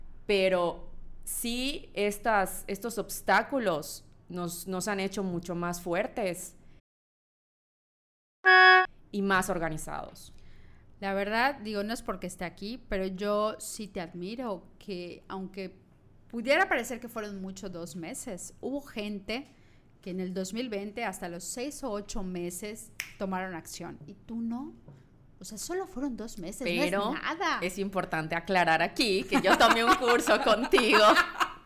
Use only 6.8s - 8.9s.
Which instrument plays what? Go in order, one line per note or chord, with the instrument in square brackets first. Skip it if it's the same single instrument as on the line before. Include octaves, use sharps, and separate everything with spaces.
[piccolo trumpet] F#4 [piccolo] G#6